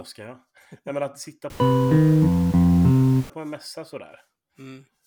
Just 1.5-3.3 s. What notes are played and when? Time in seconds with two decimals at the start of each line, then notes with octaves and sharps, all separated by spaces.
1.60 C3 B4
1.91 D#3
2.22 F2
2.54 F2
2.85 C3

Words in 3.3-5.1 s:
på en mässa sådär Mm.